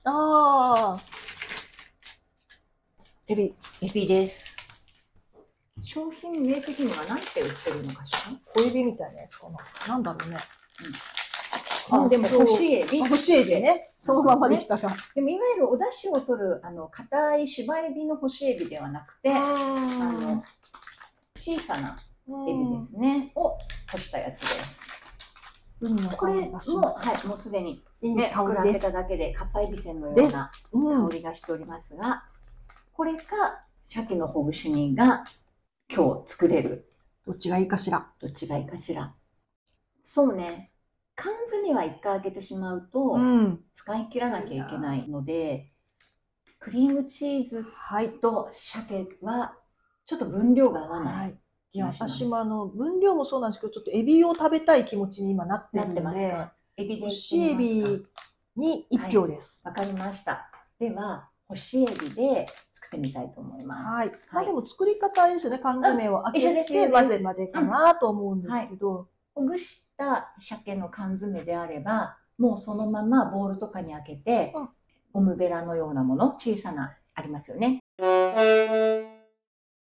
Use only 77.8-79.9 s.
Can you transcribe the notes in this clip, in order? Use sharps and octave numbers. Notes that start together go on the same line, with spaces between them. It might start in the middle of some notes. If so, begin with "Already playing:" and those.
F#3
A3
A3